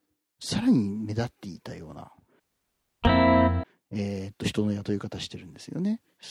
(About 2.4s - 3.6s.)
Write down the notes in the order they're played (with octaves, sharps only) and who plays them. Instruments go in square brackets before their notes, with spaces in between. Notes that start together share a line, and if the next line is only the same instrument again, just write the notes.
[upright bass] F2 [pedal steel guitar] A#3 C4 E4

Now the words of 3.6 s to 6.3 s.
えっ、と、人の雇い方してるんですよね、